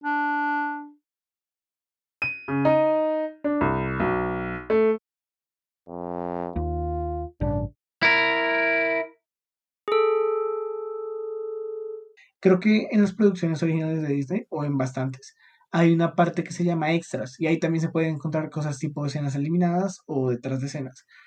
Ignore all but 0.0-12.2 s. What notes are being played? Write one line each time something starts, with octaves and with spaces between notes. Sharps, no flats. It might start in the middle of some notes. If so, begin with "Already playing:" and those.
D4
D#7
C#3
D#4
D4
C2
B1
A3
F2
D#2 F4
A1 G2 C#3 D4
E4 A#4
G#4 A4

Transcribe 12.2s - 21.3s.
creo que en las producciones originales de Disney, o en bastantes, hay una parte que se llama extras y ahí también se pueden encontrar cosas tipo escenas eliminadas o detrás de escenas,